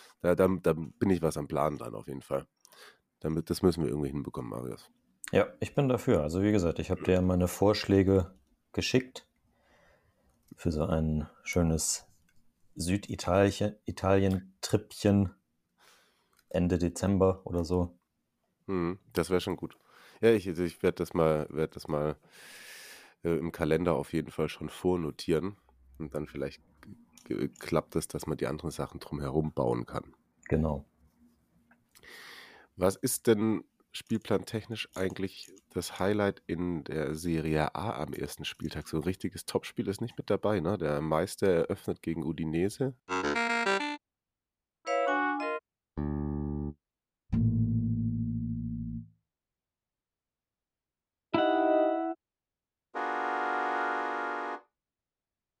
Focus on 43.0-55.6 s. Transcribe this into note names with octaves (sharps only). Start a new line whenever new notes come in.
F#2
D2
A#3
A#3
G3
D4
E4 B4 C#5 F5
D4 F#4 G#5
F4 A#4 D#5
D2
A1 A#2
D#4 E4 G4 D#5 F#5
B3 D4 F4 F#4 G#4 A#4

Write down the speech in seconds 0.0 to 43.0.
da, da, da bin ich was am Plan dran auf jeden Fall. Damit, das müssen wir irgendwie hinbekommen, Marius. Ja, ich bin dafür. Also wie gesagt, ich habe dir meine Vorschläge geschickt für so ein schönes Süditalien-Trippchen Ende Dezember oder so. Hm, das wäre schon gut. Ja, ich, also ich werde das mal, werde das mal äh, im Kalender auf jeden Fall schon vornotieren und dann vielleicht klappt es, dass man die anderen Sachen drumherum bauen kann. Genau. Was ist denn spielplantechnisch eigentlich das Highlight in der Serie A am ersten Spieltag. So ein richtiges Topspiel ist nicht mit dabei. Ne? Der Meister eröffnet gegen Udinese,